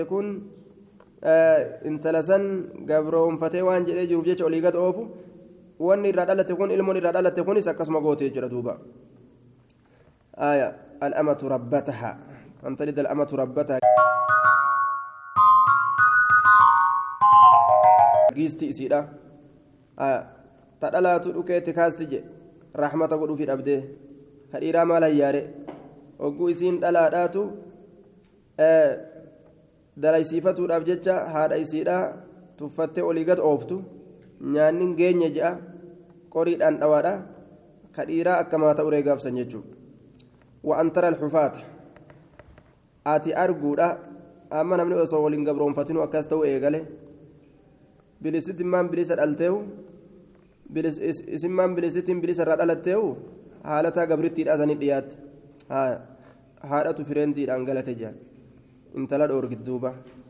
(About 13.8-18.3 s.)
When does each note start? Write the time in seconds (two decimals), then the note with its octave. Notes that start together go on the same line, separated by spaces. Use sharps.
13.82 D#5 F#5
13.97 C#6 F6
14.29 D#6 F#6
14.44 C#6 F6
15.36 C6 D#6
15.67 C#6 F6
15.98 D#6 F#6
16.30 D#6 F#6
16.45 C6 D#6
16.60 A#5 C#6
17.21 G#5 C6
17.32 G#5 C6
17.42 F#5 A#5
17.52 F5 G#5
17.69 D#5 F#5
17.84 F#5 A#5
17.99 F5 G#5
18.14 D#5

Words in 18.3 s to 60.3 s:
giisti isiidha ta dhalaatu dhukeetti kaasti je rahmata godhuufi dhabdee ka dhiiraa maal hayyaare hogguu isiin dhalaadhaatu dalaysiifatuudhaaf jecha haadha isiidha tuffattee olii gad ooftu nyaanni geenye je'a qoriidhaan dhawaadha ka dhiiraa akkamaa ta'u reegaafsan jechuudha. Waan tara alxufaata ati arguudha amma namni osoo waliin gabroonfatinu akkas ta'u eegale. Bilisittimmaan bilisa dhalteewu isimmaan bilisittiin bilisa irraa dhalatteewu haalataa gabrittiidha sanii dhiyaatte haadhatu fireentiidhaan galate jaan intala dhoorgiti duuba